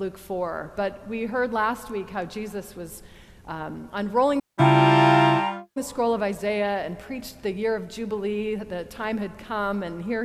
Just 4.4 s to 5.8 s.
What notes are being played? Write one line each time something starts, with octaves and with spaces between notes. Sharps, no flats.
C#3 G3 E4 F4 G5 A5 A#5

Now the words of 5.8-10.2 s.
the scroll of Isaiah and preached the year of Jubilee. The time had come, and here